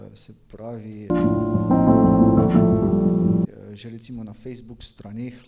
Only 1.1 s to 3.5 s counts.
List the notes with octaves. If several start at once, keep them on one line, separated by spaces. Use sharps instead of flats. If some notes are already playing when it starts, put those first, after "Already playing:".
Already playing: A#1 D4 F4
A2 F3
A#1
A2 F3
A#1 C4 D#4
A2 F3 A3 C4
A#1
A2 F3
A#1 A3
A2 F3 A3
A#1
G3
A2 F3 A3
A#1
A2 F3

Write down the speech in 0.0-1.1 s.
se pravi,